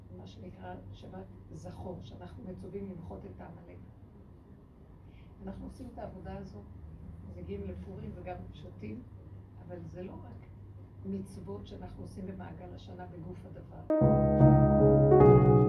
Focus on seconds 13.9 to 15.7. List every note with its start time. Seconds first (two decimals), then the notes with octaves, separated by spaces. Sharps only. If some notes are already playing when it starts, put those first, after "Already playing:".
Already playing: D#4
14.01 C#2
14.40 C#2 D#4
14.79 C#3
15.11 F#4
15.20 B1 G#4